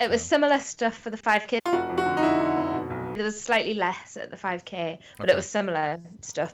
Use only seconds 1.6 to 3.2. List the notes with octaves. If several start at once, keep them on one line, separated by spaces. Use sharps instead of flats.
F4
F1 F#4
F2
F#4
D3
D#4
D3 E4
D3
F1
B2
B1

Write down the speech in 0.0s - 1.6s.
It was similar stuff for the 5k.